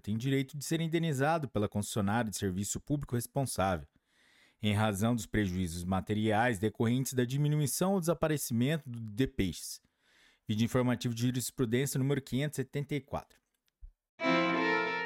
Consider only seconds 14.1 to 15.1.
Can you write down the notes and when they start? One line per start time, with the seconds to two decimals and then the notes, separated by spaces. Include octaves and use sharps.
14.21 F3 C4 E4
14.58 A4 A#4